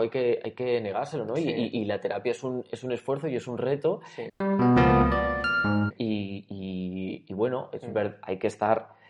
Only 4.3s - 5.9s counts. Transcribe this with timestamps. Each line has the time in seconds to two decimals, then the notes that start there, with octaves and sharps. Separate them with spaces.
4.40 G3
4.59 B2 B3
4.76 C#2 F3 A#3 B3
5.12 D5
5.44 F6
5.64 G#2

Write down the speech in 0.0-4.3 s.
hay que, hay que negárselo, ¿no? Y- Sí. Y, y la terapia es un, es un esfuerzo y es un reto Sí.